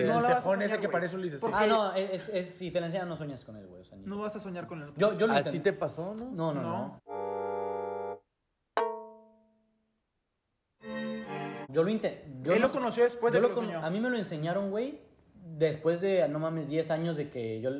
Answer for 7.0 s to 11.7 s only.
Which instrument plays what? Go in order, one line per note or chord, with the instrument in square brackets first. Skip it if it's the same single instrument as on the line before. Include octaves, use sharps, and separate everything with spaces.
[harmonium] G2 D4 G#4 A#4 F5
[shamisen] A3 A#4
[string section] D2 A3 C5 A#6
D3 G3 A#3 G#5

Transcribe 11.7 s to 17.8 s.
Yo lo intenté. Él lo conoció después de yo que lo cono- soñó. A mí me lo enseñaron, güey, después de, no mames, 10 años de que yo...